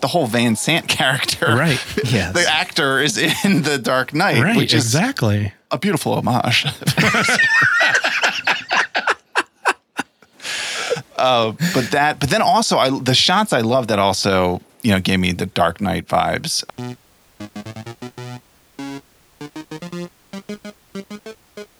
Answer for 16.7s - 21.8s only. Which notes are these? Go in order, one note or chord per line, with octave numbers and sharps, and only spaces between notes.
B2
G#2
G#2
A2
A2
A#2
B2
B2
C#3
D3
D#3
D#3
F3
F3
G3
G#3
G#3
G3
G#3
A3
G#3